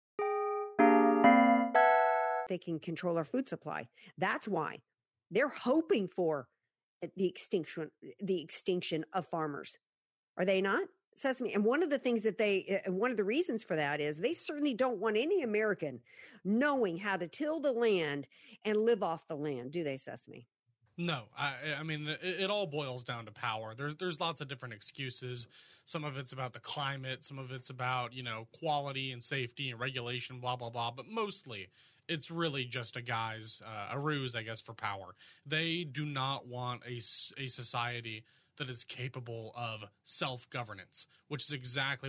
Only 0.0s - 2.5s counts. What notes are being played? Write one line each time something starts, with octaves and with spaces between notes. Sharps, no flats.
G#4 G5
A#3 D4 G4 G#4 F5 A#5
A#3 C4 D5 F5 B5 C7
B4 E5 F#5 A5 E6 G#6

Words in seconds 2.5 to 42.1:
they can control our food supply. That's why they're hoping for the extinction the extinction of farmers. Are they not? Sesame. And one of the things that they, uh, one of the reasons for that is they certainly don't want any American knowing how to till the land and live off the land, do they, Sesame? No, I, I mean it, it, all boils down to power. There's there's lots of different excuses. Some of it's about the climate, some of it's about you know quality and safety and regulation, blah blah blah. But mostly, it's really just a guise uh, a ruse, I guess, for power. They do not want a a society that is capable of self governance, which is exactly